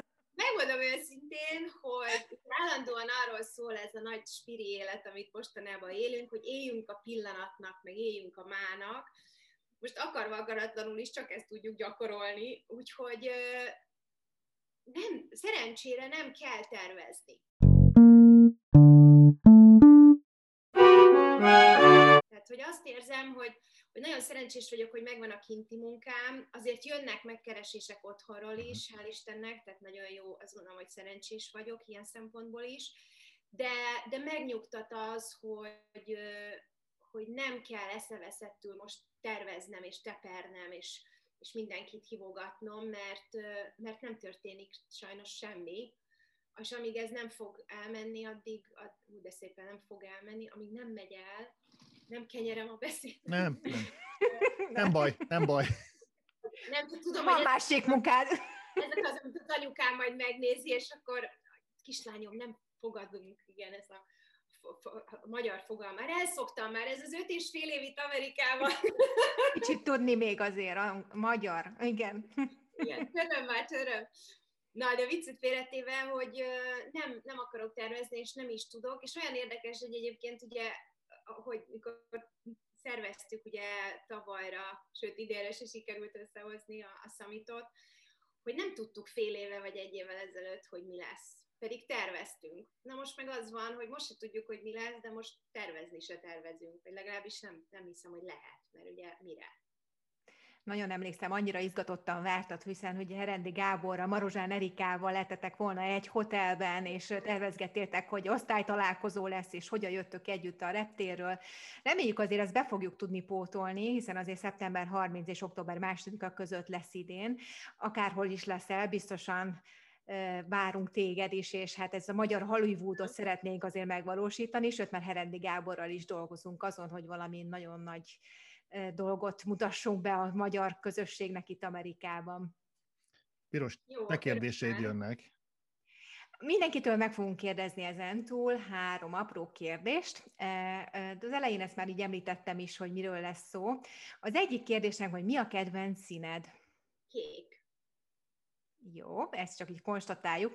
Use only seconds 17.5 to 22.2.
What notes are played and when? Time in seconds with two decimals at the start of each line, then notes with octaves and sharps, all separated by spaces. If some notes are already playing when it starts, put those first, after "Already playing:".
17.62 F#1
17.96 A#3
18.74 D3
19.46 A3
19.82 D4
20.75 F#4 G4 B4
21.13 C#4
21.42 G#3 F#5 G#5
21.77 D3 F#4 D5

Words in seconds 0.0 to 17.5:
Megmondom őszintén, hogy állandóan arról szól ez a nagy spiri élet, amit mostanában élünk, hogy éljünk a pillanatnak, meg éljünk a mának. Most akarva akaratlanul is csak ezt tudjuk gyakorolni, úgyhogy nem, szerencsére nem kell tervezni.